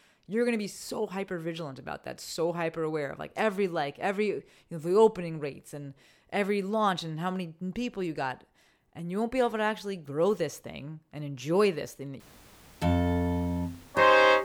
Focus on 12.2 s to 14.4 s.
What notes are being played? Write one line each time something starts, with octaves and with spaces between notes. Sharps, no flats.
F2 A4
C#4 D#4 G4 C5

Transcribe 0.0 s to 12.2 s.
you're going to be so hyper vigilant about that, so hyper aware of like every like, every, you know, the opening rates and every launch and how many people you got. And you won't be able to actually grow this thing and enjoy this thing that